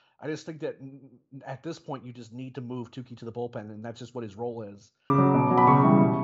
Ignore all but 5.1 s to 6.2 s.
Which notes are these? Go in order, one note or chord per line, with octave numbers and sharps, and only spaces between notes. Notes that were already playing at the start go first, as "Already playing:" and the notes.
Already playing: C#3 D6
F#3
B2
F#3
B5
C#3 C#6
E3 G3
B2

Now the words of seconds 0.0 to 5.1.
I just think that at this point you just need to move Touki to the bullpen, and that's just what his role is.